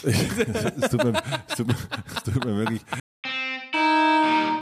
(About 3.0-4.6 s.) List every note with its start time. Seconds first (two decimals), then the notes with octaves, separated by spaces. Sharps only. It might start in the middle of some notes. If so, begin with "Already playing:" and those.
3.25 C4
3.74 D#4 E4
4.24 A#2 G3